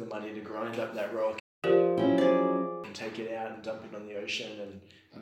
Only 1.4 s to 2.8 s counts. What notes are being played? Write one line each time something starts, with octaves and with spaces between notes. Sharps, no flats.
F3 G4 A#4 D5
F#3 C#4 E4 G5
G#4 C5 D5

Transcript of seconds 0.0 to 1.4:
the money to grind up that rock